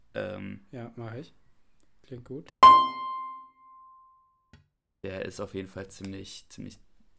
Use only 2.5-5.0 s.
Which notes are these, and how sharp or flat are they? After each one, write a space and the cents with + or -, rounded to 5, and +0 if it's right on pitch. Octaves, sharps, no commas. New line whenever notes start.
C6 +0